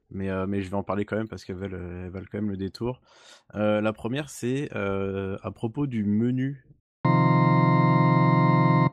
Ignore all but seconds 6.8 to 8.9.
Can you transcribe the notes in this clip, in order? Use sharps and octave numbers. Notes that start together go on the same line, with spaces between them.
C3 D#3 F3 A#5 C6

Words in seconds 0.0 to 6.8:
Mais euh, mais je vais en parler quand même parce qu'elles veulent elles valent quand même le détour. Euh, la première c'est euh, à propos du menu.